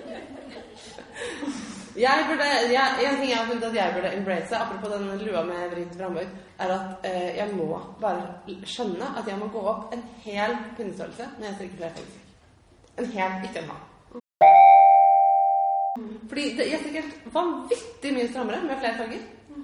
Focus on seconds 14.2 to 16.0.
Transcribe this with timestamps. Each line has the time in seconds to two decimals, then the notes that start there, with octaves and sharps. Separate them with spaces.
14.41 D#5 F5 G5